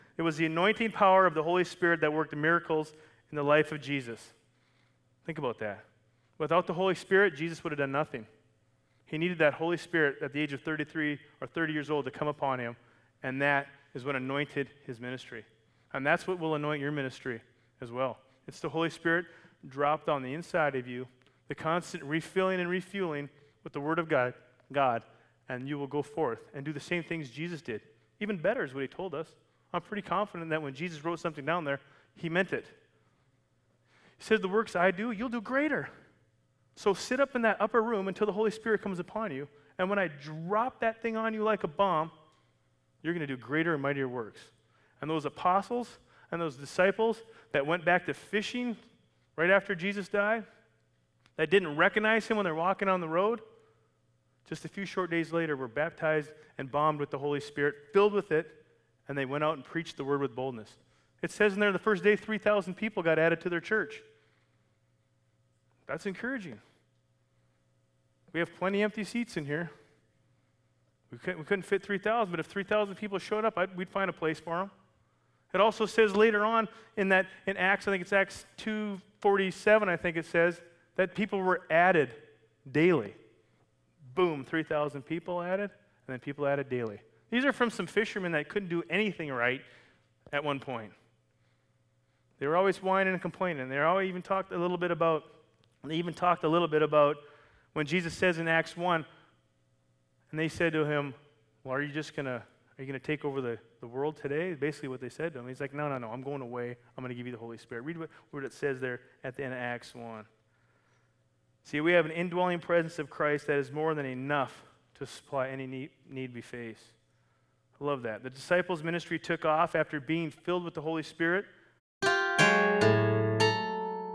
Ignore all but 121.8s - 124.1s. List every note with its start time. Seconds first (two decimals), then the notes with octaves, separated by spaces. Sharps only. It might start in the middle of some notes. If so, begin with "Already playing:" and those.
122.02 F4 G4
122.38 F#3 G#3 C#5 G5
122.81 A2
123.40 A4 A#5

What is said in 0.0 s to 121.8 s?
It was the anointing power of the Holy Spirit that worked miracles in the life of Jesus. Think about that. Without the Holy Spirit, Jesus would have done nothing. He needed that Holy Spirit at the age of 33 or 30 years old to come upon him, and that is what anointed his ministry. And that's what will anoint your ministry as well. It's the Holy Spirit dropped on the inside of you, the constant refilling and refueling with the Word of God, God, and you will go forth and do the same things Jesus did. Even better is what he told us. I'm pretty confident that when Jesus wrote something down there, he meant it. He said, The works I do, you'll do greater. So sit up in that upper room until the Holy Spirit comes upon you. And when I drop that thing on you like a bomb, you're going to do greater and mightier works. And those apostles and those disciples that went back to fishing right after Jesus died, that didn't recognize him when they're walking on the road, just a few short days later were baptized and bombed with the Holy Spirit, filled with it, and they went out and preached the word with boldness. It says in there the first day 3,000 people got added to their church. That's encouraging. We have plenty empty seats in here. We couldn't, we couldn't fit 3,000, but if 3,000 people showed up, I'd, we'd find a place for them. It also says later on in that in Acts, I think it's Acts 2:47, I think it says, that people were added daily. Boom, 3,000 people added, and then people added daily. These are from some fishermen that couldn't do anything right at one point. They were always whining and complaining. They always even talked a little bit about, they even talked a little bit about when Jesus says in Acts 1, and they said to him, Well, are you just going to are you going to take over the, the world today? Basically, what they said to him. He's like, No, no, no. I'm going away. I'm going to give you the Holy Spirit. Read what, what it says there at the end of Acts 1. See, we have an indwelling presence of Christ that is more than enough to supply any need, need we face. I love that. The disciples' ministry took off after being filled with the Holy Spirit